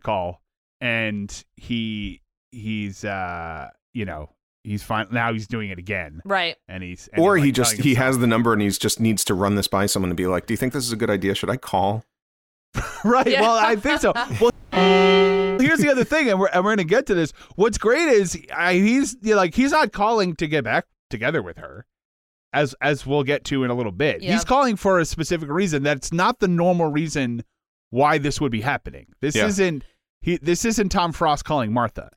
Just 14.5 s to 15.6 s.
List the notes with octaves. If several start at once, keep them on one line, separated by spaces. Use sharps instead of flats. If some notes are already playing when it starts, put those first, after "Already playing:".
F#3 G4